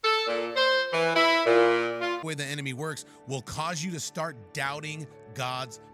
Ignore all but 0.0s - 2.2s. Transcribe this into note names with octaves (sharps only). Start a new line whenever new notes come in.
A4
A#2
C5
E3
E4
A#2
F4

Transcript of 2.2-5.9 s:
way the enemy works, will cause you to start doubting God's